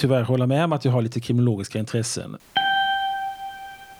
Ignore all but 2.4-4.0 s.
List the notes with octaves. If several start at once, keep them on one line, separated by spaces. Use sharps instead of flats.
G5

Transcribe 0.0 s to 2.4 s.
tyvärr hålla med om att jag har lite kriminologiska intressen.